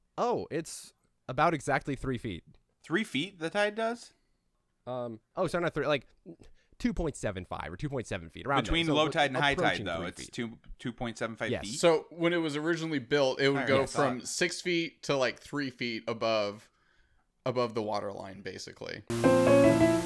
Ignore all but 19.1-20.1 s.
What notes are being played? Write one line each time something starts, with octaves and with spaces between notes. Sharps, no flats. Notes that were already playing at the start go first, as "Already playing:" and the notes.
Already playing: A#2
F3 C4 C5
A#2 C#4 C#5
E4 E5
F3
E4 E5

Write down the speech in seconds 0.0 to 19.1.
Oh, it's about exactly three feet. Three feet. The tide does Um. Oh, sorry, not three. Like two point seven five or two point seven feet around there. between So low tide and high tide though. It's feet. two two point seven five Yes. feet. So when it was originally built, it would Alright, go yes, from uh, six feet to like three feet above above the water line, basically.